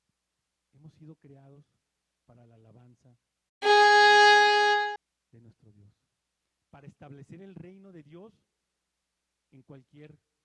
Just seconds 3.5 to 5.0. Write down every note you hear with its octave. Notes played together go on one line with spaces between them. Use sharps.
G#4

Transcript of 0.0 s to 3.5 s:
Hemos sido creados para la alabanza